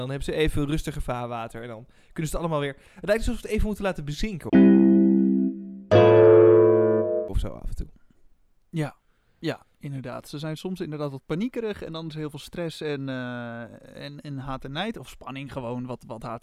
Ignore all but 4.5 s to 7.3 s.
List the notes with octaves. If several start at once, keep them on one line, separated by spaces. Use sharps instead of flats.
G3 C4 E4
A2 F4 B4 D#5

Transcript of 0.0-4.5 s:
dan hebben ze even rustiger vaarwater. En dan kunnen ze het allemaal weer... Het lijkt alsof ze het even moeten laten bezinken